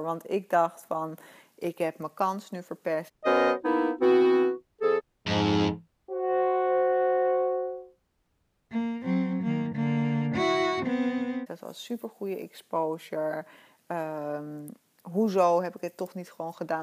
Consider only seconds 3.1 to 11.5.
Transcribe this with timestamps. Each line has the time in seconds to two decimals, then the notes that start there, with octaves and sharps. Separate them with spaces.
3.25 F#3 B3 C#4 A#4 C5 D#5
3.65 A#3 B3 D#4 E4
4.01 E3 B3 C4 F#4
4.82 F2 G#4 A4
5.27 F2 G#2
6.11 F#4 C5
8.71 A#3
9.03 F#3 C4
9.43 D#3 A#3
9.75 D3 A#3
10.35 E4 F#4
10.83 B3 C4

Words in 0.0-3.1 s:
Want ik dacht van, ik heb mijn kans nu verpest.